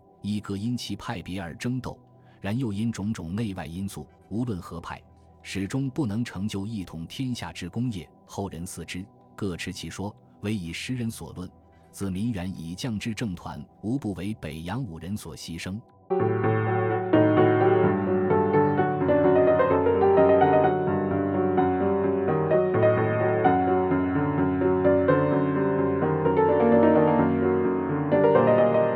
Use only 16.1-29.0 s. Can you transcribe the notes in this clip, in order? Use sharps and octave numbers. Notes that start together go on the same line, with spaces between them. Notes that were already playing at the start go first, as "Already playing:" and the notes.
Already playing: F#3 G4
A2
A2
F#3
F#3 F#4
A2 D#4
A2 F#4
F#3 G4
G2
F#3
G2 A4
D3 A4
F#3 F#4
F#2
D4
F#2 F#4
D#5
F#3 D#5
C5
F#2 A4
A#4
G3
G4
F#2 D#5
D#5
D3 F#5
D#5
F#3 F#5
G2
G2
F#3
F#2 F#5
G3
F#2
D#3
F#3 D#5
A2
D#5
A2
F#3
F#2 F#5
F#3
F#2
D3
F#2
F#3
F#2 D5
D3 C5
F#2
G3
F#2
D#3
F#2 A#4
A4
F#3 D4
A#3
F#2 D4
D#4
D#3 D4
A#3
F#2
F#3
F#2
D3
G3 D4
A#4
A#2 C5
D#5
A#2 D#5
D#5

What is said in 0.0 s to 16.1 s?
一各因其派别而争斗，然又因种种内外因素，无论何派，始终不能成就一统天下之功业。后人四之，各持其说，唯以时人所论。自民元以降之政团，无不为北洋五人所牺牲。